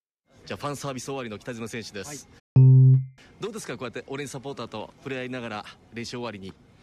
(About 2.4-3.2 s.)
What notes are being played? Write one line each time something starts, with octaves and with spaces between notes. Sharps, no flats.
C3